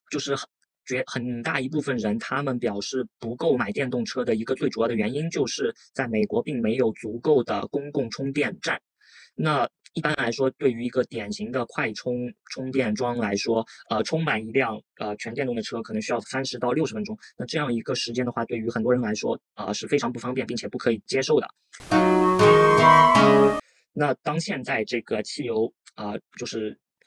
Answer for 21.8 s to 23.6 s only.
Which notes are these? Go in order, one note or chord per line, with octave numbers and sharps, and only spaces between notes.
F#3 D#4 F4 F#4
D#3 F3 G#3 D#5 C6 C#6
D#3 B3 E5 B5
C#3 G#3 C#4 D4 D#5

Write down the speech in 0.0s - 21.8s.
就是绝很大一部分人，他们表示不购买电动车的一个最主要的原因，就是在美国并没有足够的公共充电站。那一般来说，对于一个典型的快充充电桩来说，呃，充满一辆呃全电动的车可能需要三十到六十分钟。那这样一个时间的话，对于很多人来说，啊是非常不方便，并且不可以接受的。